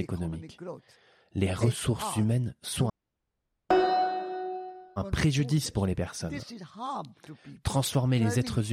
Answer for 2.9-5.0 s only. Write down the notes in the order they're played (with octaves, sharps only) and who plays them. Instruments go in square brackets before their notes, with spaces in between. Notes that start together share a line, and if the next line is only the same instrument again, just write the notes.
[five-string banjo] F#4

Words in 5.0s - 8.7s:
un préjudice pour les personnes. Transformer les êtres